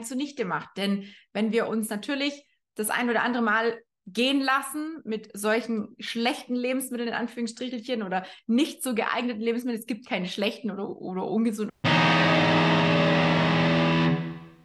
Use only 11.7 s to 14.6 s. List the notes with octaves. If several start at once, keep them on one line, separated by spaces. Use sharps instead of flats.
E2 D#4